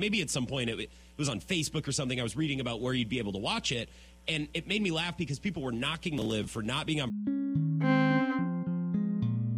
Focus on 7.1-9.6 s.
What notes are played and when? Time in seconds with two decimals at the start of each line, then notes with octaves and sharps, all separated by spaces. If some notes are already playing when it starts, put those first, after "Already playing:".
Already playing: G#3
7.27 C#4
7.55 D#3
7.82 G#3 C4
8.11 C#4
8.38 F3
8.67 F3
8.94 G#3
9.22 A#2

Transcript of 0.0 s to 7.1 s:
maybe at some point it, it was on Facebook or something. I was reading about where you'd be able to watch it, and it made me laugh because people were knocking the LIV for not being on